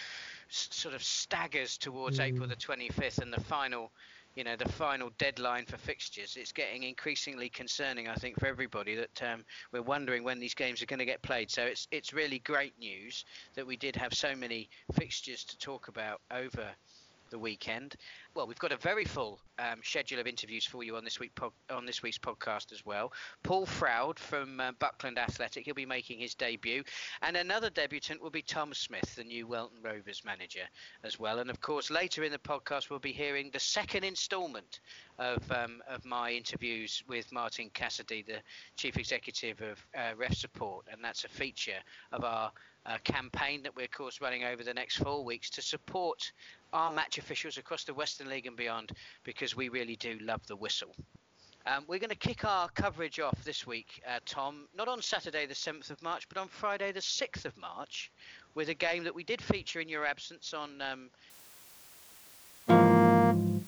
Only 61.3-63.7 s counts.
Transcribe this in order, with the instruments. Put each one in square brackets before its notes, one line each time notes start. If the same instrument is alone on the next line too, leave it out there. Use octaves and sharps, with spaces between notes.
[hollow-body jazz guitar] G#2 E3 F3 [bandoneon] A#3